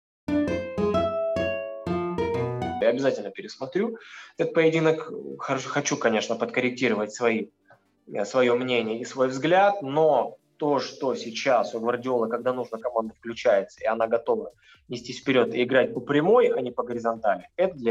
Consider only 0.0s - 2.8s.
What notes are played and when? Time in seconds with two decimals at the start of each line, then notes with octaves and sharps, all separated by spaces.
0.28 D4
0.47 C5
0.78 G#3
0.94 E5
1.36 C#5
1.86 F3
2.18 A#4
2.34 B2
2.62 F#5